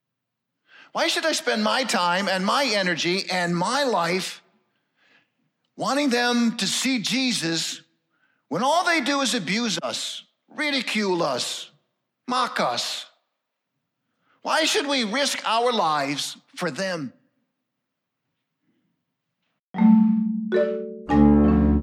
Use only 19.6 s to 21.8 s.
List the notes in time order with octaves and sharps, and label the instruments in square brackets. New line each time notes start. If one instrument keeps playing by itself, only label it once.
[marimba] F#3 G3 A3
F#4 A4 D5
[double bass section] D2 [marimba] D4 G#5 A#6
[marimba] F3 C#4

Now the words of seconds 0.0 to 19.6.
Why should I spend my time and my energy and my life wanting them to see Jesus when all they do is abuse us, ridicule us, mock us, why should we risk our lives for them?